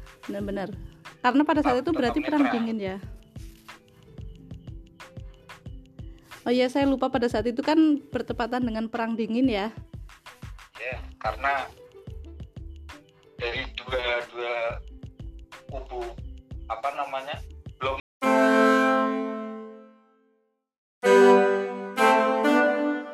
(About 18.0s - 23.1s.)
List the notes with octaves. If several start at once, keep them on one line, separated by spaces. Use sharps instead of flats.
A3 C4
G3 B3
A3 C4
B3 D4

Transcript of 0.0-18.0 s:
benar-benar karena pada saat itu berarti perang dingin ya Oh iya, saya lupa pada saat itu kan bertepatan dengan perang dingin ya. Ya, karena dari dua dua kubu apa namanya blok